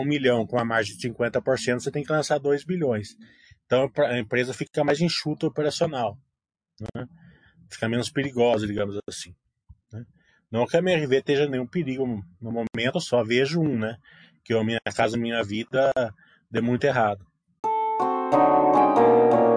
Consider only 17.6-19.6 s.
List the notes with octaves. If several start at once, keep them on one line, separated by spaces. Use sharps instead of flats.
A4
C4 F#4
D3 F#3 D#4
G#3 C#4 G5
B2 A#3
A#2 C#5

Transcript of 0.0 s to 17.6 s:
um milhão com a margem de 50%, você tem que lançar 2 bilhões. Então a empresa fica mais enxuta operacional. Né? fica menos perigosa, digamos assim. Né? Não que a MRV esteja nenhum perigo no momento, só vejo um, né? Que a minha casa, minha vida dê muito errado.